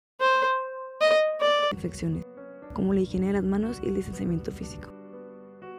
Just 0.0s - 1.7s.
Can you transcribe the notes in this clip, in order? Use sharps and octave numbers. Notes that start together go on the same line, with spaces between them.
C5
D#5
D5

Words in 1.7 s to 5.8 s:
infecciones, como la higiene de las manos y el distanciamiento físico.